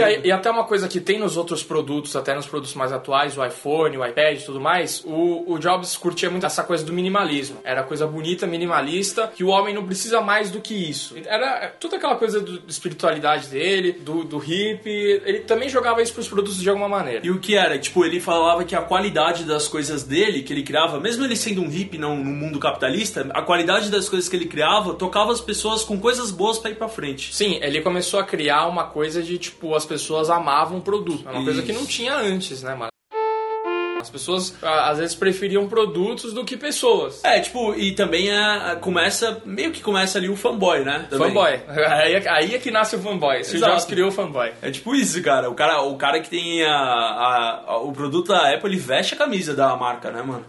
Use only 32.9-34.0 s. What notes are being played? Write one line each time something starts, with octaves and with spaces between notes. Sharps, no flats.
A4
F4